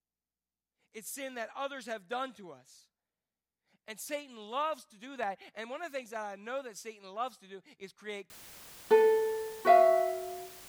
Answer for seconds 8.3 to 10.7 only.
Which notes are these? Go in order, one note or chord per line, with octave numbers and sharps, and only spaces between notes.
A4 B4
F#4 B4 E5 F5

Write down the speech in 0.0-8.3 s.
It's sin that others have done to us. And Satan loves to do that. And one of the things that I know that Satan loves to do is create